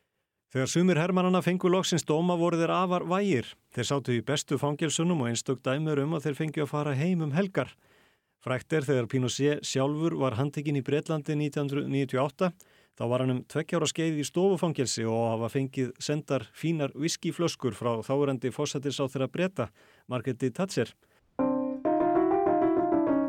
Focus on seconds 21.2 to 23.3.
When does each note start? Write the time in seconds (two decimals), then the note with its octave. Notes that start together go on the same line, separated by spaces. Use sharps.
21.39 C4 D4
21.85 D#4 F4
22.00 D#4 F4
22.15 E4 F#4
22.31 F4 G4
22.46 D#4 F4
22.61 E4 F#4
22.77 D#4 F4
22.92 D4 E4
23.07 C#4 D#4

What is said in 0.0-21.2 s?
Þegar sumir hermannana fengu loksins dóma voru þeir afar vægir. Þeir sátu í bestu fangilsunum og einstök dæmur um að þeir fengi að fara heim um helgar. Frækt er þegar Pinochet sjálfur var handtekinn í Breitlandi 1998, þá var hann um tvekkjára skeið í stofufangelsi og hafa fengið sendar fínar viskiflöskur frá þáurandi fósættis á þeirra breyta, Margretti Thatcher.